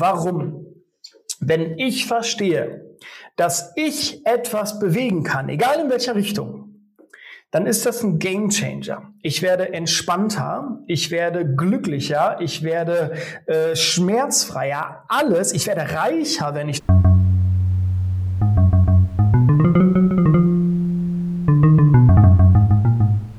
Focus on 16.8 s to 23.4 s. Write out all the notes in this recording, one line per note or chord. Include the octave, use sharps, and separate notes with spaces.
F#2
F#2
G#2
F#2
F#2
F#2
G#2
B2
D3
D#3
F3
F3
F#3
F#3
F#3
F3
D#3
F3
D3
D#3
D3
B2
F#2
G#2
F#2
F#2
G#2
G#2
A#2
G#2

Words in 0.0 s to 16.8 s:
Warum? Wenn ich verstehe, dass ich etwas bewegen kann, egal in welcher Richtung, dann ist das ein Game Changer. Ich werde entspannter, ich werde glücklicher, ich werde äh, schmerzfreier, alles. Ich werde reicher, wenn ich